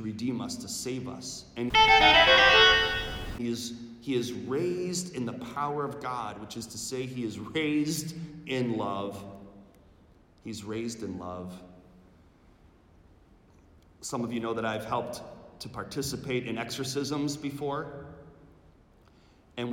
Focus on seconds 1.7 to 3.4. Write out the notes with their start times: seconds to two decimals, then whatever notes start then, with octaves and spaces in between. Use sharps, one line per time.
1.75 A4 A5
1.88 A4 G5
2.01 D#4 F#5
2.14 E4 E5
2.27 F#4 C5
2.38 G4 C5
2.49 F#4 A4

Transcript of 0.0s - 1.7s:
redeem us, to save us. And